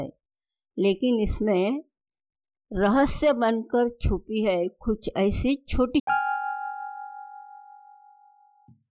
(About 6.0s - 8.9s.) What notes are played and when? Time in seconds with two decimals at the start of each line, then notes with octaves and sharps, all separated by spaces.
6.07 G5 G#5 F6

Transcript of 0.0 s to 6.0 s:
हैं, लेकिन इसमें रहस्य बनकर छुपी है कुछ ऐसी छोटी